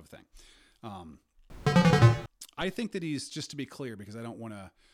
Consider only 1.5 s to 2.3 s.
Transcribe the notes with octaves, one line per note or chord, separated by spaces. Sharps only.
D3
F3
E3
D3
A#2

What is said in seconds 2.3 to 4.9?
I think that he's, just to be clear, because I don't want to,